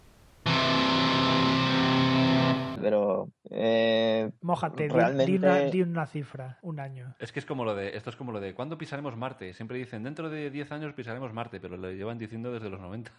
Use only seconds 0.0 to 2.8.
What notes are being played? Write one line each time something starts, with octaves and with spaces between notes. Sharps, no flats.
C3 E3